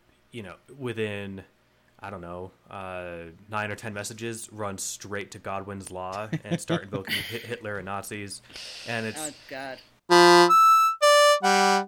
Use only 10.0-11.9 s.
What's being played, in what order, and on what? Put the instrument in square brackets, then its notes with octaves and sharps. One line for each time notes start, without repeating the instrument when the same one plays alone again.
[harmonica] F3 B5
E6
D5
G3 F#5